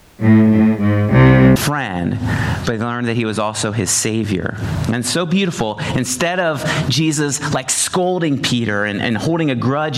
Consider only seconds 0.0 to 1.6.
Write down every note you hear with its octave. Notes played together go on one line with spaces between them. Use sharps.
A2
A2
G#2
C2 C3